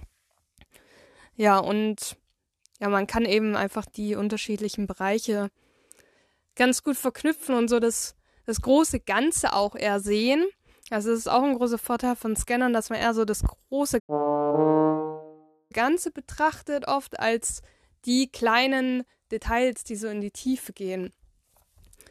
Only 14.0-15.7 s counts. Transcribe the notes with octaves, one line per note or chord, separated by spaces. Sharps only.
D3
D#3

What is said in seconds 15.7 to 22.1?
Ganze betrachtet, oft als die kleinen Details, die so in die Tiefe gehen.